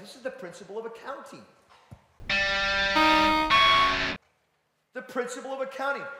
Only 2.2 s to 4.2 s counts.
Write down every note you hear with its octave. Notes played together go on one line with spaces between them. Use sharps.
G3
D#4
F#2 A3 C#6